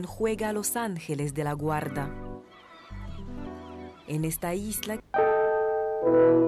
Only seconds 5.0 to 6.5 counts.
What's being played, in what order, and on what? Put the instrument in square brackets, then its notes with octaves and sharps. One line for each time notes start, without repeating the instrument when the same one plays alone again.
[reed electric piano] A4 D#5 G5
[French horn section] B2 E4 B4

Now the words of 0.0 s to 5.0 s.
juega a los ángeles de la guarda. En esta isla